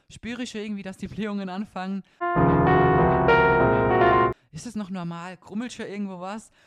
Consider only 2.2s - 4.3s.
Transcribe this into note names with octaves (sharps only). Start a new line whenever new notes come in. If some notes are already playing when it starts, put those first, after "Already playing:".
Already playing: F4
F1 D#2 C#3 F3 G#3
F#4
C#2 C3 F3
A#4
C2 A#2 G#3 C4
F#4
F4
F4